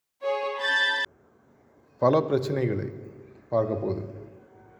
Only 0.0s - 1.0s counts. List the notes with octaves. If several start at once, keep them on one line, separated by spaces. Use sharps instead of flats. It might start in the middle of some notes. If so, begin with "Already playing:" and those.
G#4 C#5
A5 B5 G6 A6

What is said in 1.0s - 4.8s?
பல பிரச்சனைகளை பார்க்க போகுது.